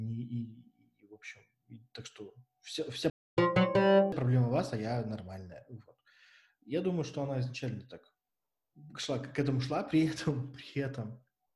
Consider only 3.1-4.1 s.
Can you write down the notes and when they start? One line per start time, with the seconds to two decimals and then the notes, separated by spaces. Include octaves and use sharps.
3.38 F3
3.56 F#3
3.75 G3